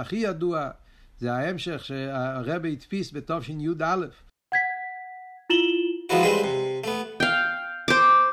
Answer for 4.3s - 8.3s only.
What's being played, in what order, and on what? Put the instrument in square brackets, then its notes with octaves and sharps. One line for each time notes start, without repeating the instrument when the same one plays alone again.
[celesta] F#5 G#6 B6
E4 F4 E7 F#7 G7
[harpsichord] F3 F#3 G#3 B3 E4 F#4
G3 G#3 C4 G#4 B4
C3
A3 B3
[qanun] F5 G5
C5 D6